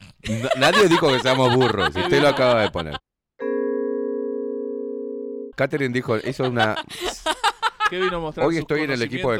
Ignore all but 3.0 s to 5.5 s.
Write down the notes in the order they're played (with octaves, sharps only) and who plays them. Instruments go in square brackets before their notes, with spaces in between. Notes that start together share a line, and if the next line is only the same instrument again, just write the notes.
[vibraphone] B3 C#4 G#4 A#4 C5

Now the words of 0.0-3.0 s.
Nadie dijo que seamos burros. Usted lo acaba de poner.